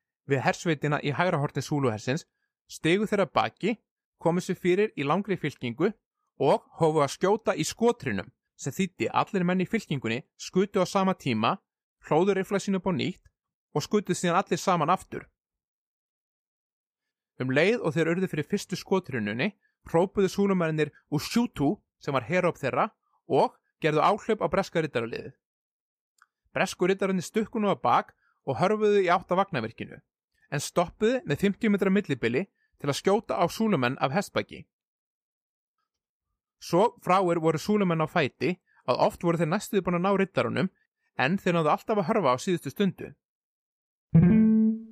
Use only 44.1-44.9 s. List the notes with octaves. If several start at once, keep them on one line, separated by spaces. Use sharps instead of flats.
E3
F3
A3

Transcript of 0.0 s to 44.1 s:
við hersveitina í hægra hortin Súluhersins stegu þeirra baki, komið sér fyrir í langri fylkingu og hófu að skjóta í skotrinum sem þýtti allir menn í fylkingunni skutu á sama tíma, hlóður riffla sín upp á nýtt og skutuð síðan allir saman aftur. Um leið og þeir örðu fyrir fyrstu skotrununni hrópuðu súnumærinir úr sjútú sem var heróp þeirra og gerðu áhlaup á breska rittaraliðið. Bresku rittarinni stukkunu á bak og hörfuðu í átt af vagnavirkinu en stoppuðu með 50 metra millibili til að skjóta á súnumenn af hestbæki. Svo fráir voru súnumenn á fæti að oft voru þeir næstuði búin að ná rittarunum en þeir náðu alltaf að hörfa á síðustu stundu.